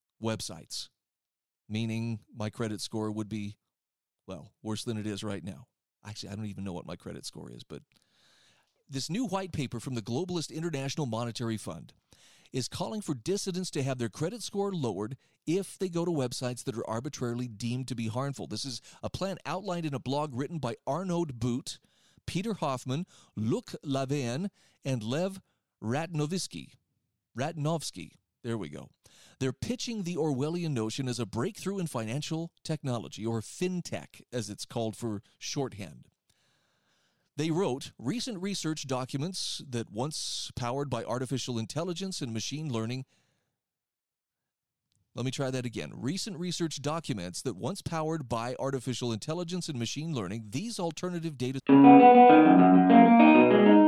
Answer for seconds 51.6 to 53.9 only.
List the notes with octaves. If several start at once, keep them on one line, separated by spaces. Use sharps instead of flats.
C#3
B3
B3
B3
D#3
F#2
F#2
F#2
A#3
A#3
D#4
B2
G#3
D#4